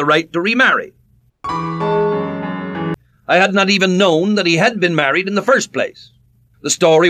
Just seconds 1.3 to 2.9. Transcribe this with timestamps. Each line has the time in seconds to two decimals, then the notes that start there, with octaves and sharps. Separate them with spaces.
1.44 C#6
1.49 E3 B5 D6
1.80 G#3 A5 C#6
2.12 F#2
2.43 F#2
2.75 E3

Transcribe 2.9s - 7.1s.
I had not even known that he had been married in the first place. The story